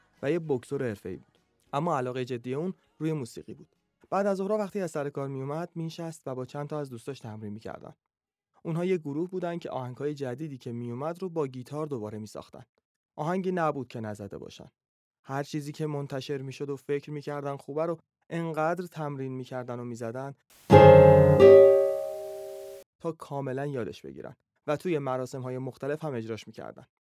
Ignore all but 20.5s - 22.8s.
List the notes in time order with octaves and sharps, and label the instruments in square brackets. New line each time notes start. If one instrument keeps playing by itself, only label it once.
[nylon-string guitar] F#2 D3 D#3 G#4 C5
G4 C#5 D#5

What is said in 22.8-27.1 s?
تا کاملا یادش بگیرن و توی مراسم های مختلف هم اجراش می‌کردن.